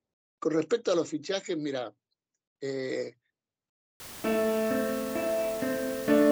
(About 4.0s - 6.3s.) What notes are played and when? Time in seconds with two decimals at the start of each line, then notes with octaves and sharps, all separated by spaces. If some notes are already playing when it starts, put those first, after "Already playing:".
4.24 A3 E4
4.71 C4
5.15 E4
5.62 C4
6.08 A3 D4